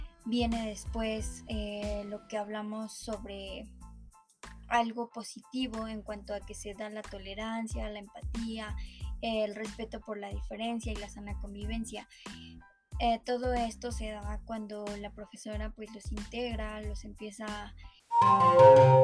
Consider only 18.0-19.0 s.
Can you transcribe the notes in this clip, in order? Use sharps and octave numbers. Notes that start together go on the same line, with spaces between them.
A#5
G3 C6
F3 C6
C#3 A#5
C3 A#5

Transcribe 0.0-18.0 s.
viene después eh, lo que hablamos sobre algo positivo en cuanto a que se da la tolerancia, la empatía, el respeto por la diferencia y la sana convivencia. Eh, todo esto se da cuando la profesora pues los integra, los empieza